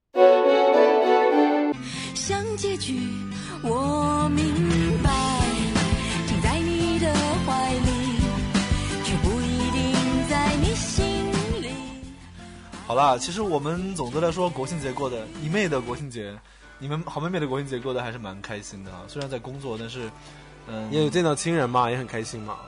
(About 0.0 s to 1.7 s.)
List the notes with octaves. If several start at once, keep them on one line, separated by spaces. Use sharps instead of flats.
B3 F#4 A4 C#5
C#4 F#4 A4
B3 E4 A4 D5
B3 F#4 A4 F#5
D4 A4 G5